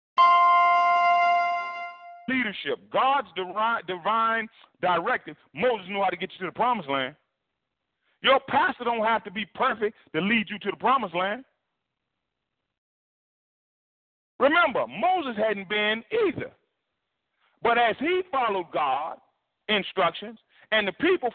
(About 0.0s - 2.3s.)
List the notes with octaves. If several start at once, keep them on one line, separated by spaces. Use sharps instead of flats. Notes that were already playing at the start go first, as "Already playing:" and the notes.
F5 C6